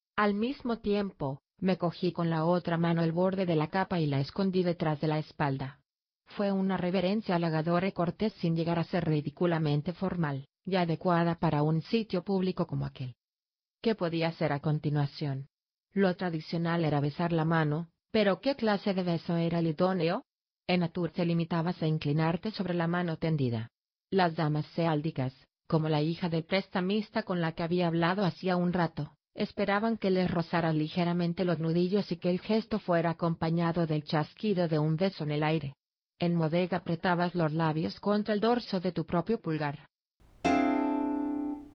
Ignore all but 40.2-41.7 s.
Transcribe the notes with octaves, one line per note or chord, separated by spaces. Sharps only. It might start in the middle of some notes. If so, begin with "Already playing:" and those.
C4 D4 E4 G#4 F5 A5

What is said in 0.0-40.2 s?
Al mismo tiempo, me cogí con la otra mano el borde de la capa y la escondí detrás de la espalda. Fue una reverencia halagadora y cortés sin llegar a ser ridículamente formal, y adecuada para un sitio público como aquel. ¿Qué podía hacer a continuación? Lo tradicional era besar la mano, pero ¿qué clase de beso era el idóneo? En Atur te limitabas a inclinarte sobre la mano tendida. Las damas seáldicas, como la hija del prestamista con la que había hablado hacía un rato, esperaban que les rozara ligeramente los nudillos y que el gesto fuera acompañado del chasquido de un beso en el aire. En bodega apretabas los labios contra el dorso de tu propio pulgar.